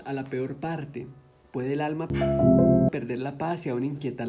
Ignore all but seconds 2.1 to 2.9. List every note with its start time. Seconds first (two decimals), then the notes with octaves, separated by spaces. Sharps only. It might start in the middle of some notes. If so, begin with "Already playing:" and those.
Already playing: C#2
2.21 E5
2.39 C3 F3 G#3 E5
2.58 C5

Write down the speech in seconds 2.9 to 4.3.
perder la paz y aún inquietar